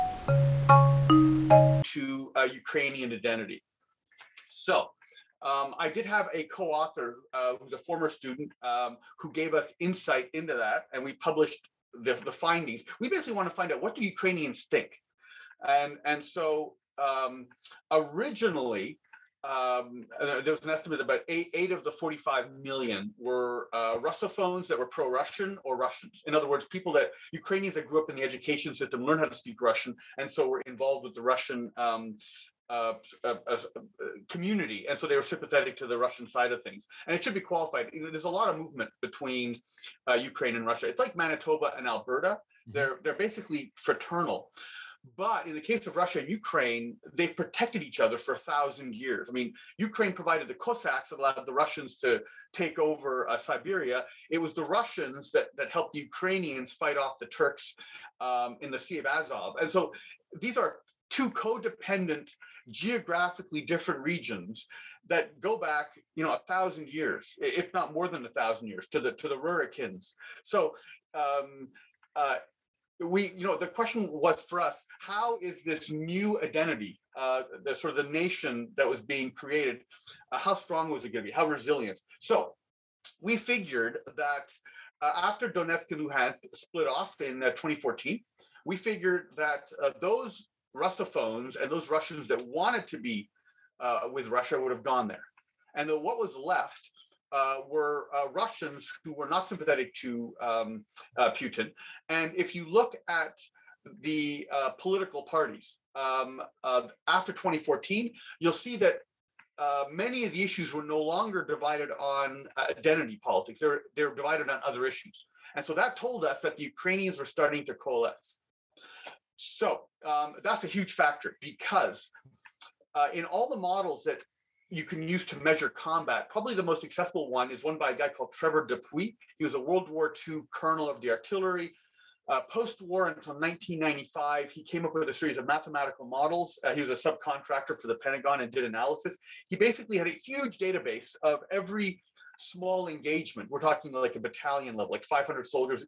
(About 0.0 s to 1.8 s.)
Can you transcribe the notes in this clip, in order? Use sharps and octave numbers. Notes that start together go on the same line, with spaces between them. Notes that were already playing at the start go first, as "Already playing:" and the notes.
Already playing: F#5
C#3
C#3 G#5 C#6
D#4
C#3 D#5 G#5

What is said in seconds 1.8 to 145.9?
to uh, Ukrainian identity. So um, I did have a co-author uh, who's a former student um, who gave us insight into that, and we published the, the, findings. We basically want to find out what do Ukrainians think, and and so um, originally um, there was an estimate about eight, eight of the 45 million were uh, Russophones that were pro-Russian or Russians. In other words, people that Ukrainians that grew up in the education system learned how to speak Russian, and so were involved with the Russian um, uh, uh, uh, community, and so they were sympathetic to the Russian side of things. And it should be qualified. There's a lot of movement between uh, Ukraine and Russia. It's like Manitoba and Alberta. Mm-hmm. They're they're basically fraternal. But in the case of Russia and Ukraine, they've protected each other for a thousand years. I mean, Ukraine provided the Cossacks that allowed the Russians to take over uh, Siberia. It was the Russians that, that helped the Ukrainians fight off the Turks um, in the Sea of Azov. And so these are two codependent geographically different regions that go back, you know, a thousand years, if not more than a thousand years, to the to the Rurikins. So um, uh, we, you know, the question was for us: How is this new identity, uh, the sort of the nation that was being created, uh, how strong was it going to be? How resilient? So we figured that uh, after Donetsk and Luhansk split off in uh, 2014, we figured that uh, those Russophones and those Russians that wanted to be uh, with Russia would have gone there. And the, what was left uh, were uh, Russians who were not sympathetic to um, uh, Putin. And if you look at the uh, political parties um, uh, after 2014, you'll see that many of the issues were no longer divided on identity politics. They're, they're divided on other issues. And so that told us that the Ukrainians were starting to coalesce. So um, that's a huge factor because uh, in all the models that you can use to measure combat, probably the most accessible one is one by a guy called Trevor Dupuy. He was a World War II colonel of the artillery. Uh, Post-war until 1995, he came up with a series of mathematical models. Uh, he was a subcontractor for the Pentagon and did analysis. He basically had a huge database of every small engagement. We're talking like a battalion level, like 500 soldiers